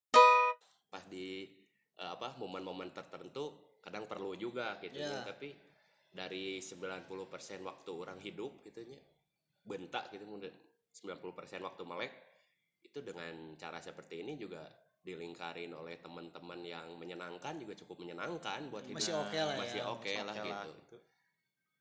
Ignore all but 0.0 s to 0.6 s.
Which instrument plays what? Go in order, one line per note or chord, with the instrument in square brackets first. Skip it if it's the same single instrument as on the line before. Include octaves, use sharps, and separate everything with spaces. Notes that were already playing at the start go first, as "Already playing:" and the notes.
[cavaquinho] B4 D#5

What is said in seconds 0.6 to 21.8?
pas di eh, apa momen-momen tertentu kadang perlu juga gitu Ya. tapi dari 90% waktu orang hidup gitu nya bentak gitu mungkin 90% waktu melek itu dengan cara seperti ini juga dilingkarin oleh teman-teman yang menyenangkan juga cukup menyenangkan buat hidup. Masih oke lah ya, masih oke Masih lah oke lah, gitu.